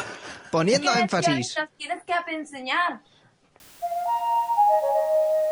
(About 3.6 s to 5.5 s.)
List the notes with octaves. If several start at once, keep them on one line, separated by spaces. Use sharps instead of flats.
F5
F5
A#5
G#5
D#5
C#5
D#5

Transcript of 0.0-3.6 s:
Poniendo ¿Qué énfasis. Nos tienes que enseñar.